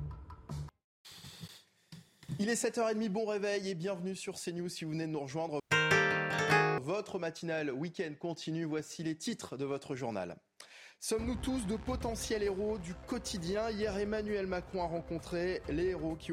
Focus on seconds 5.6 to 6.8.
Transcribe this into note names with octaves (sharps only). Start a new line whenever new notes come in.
D#3 A#4 C5
G3 A#3 G4 A4
D#3
G3 A#3
A4
D#3 F#4 G#4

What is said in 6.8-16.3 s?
Votre matinale week-end continue. Voici les titres de votre journal. Sommes-nous tous de potentiels héros du quotidien Hier, Emmanuel Macron a rencontré les héros qui